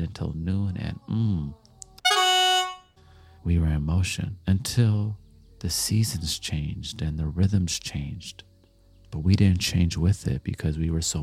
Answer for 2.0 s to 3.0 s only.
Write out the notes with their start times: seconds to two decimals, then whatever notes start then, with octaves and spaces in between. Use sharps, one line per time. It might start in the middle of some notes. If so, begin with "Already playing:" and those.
2.05 F#5
2.10 G#4
2.16 F#4